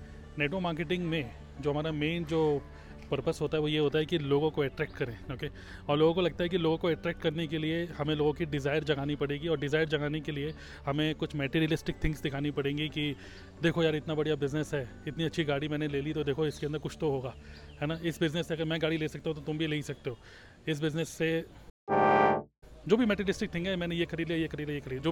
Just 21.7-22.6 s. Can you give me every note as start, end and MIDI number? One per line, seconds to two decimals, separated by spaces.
21.90 22.36 34
21.90 22.36 44
21.90 22.36 50
21.90 22.36 57
21.90 22.36 67